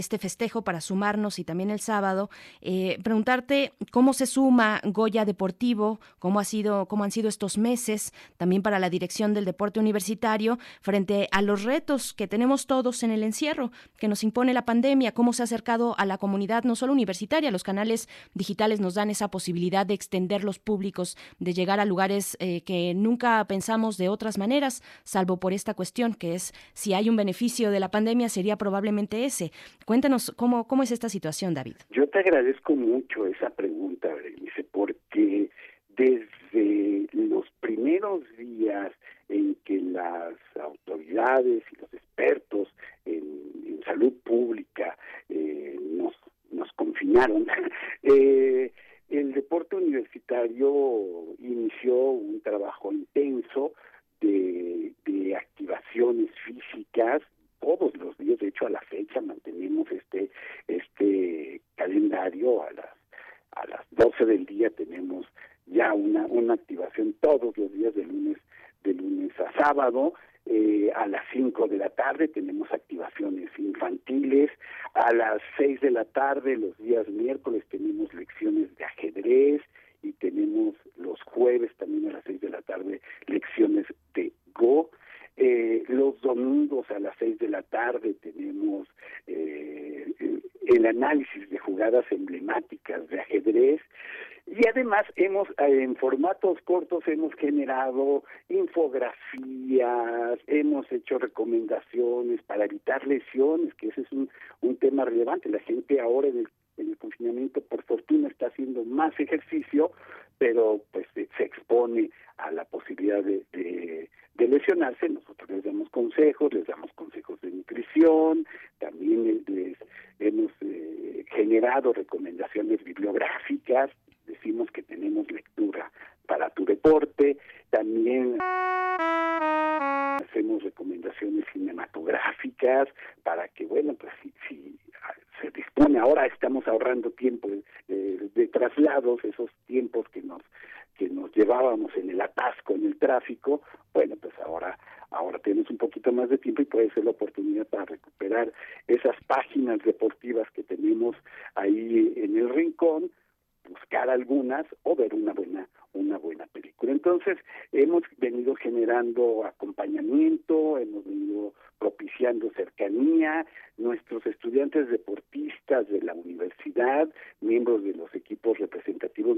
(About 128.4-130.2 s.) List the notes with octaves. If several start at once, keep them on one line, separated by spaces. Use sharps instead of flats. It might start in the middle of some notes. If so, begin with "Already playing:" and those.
Already playing: F#4
E4
D#4
C#4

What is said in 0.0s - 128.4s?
este festejo, para sumarnos y también el sábado, eh, preguntarte cómo se suma Goya Deportivo, cómo, ha sido, cómo han sido estos meses también para la dirección del deporte universitario frente a los retos que tenemos todos en el encierro que nos impone la pandemia, cómo se ha acercado a la comunidad no solo universitaria, los canales digitales nos dan esa posibilidad de extender los públicos, de llegar a lugares eh, que nunca pensamos de otras maneras, salvo por esta cuestión, que es si hay un beneficio de la pandemia, sería probablemente ese. Cuéntanos cómo, cómo es esta situación, David. Yo te agradezco mucho esa pregunta, Berenice, porque desde los primeros días en que las autoridades y los expertos en, salud pública eh, nos, nos confinaron, eh, el deporte universitario inició un trabajo intenso de, de activaciones físicas todos los días, de hecho a la fecha mantenemos este este calendario. A las a las 12 del día tenemos ya una una activación todos los días de lunes de lunes a sábado eh, a las 5 de la tarde tenemos activaciones infantiles, a las 6 de la tarde los días miércoles tenemos lecciones de ajedrez y tenemos los jueves también a las 6 de la tarde lecciones de Go. Eh, los domingos a las 6 de la tarde tenemos eh, el análisis de jugadas emblemáticas de ajedrez y además hemos, eh, en formatos cortos, hemos generado infografías, hemos hecho recomendaciones para evitar lesiones, que ese es un, un tema relevante. La gente ahora en el, en el confinamiento, por fortuna, está haciendo más ejercicio, pero pues se, expone a la posibilidad de, de, de, lesionarse. Nosotros les damos consejos, les damos consejos de nutrición, también les hemos eh, generado recomendaciones bibliográficas decimos que tenemos lectura para tu deporte, también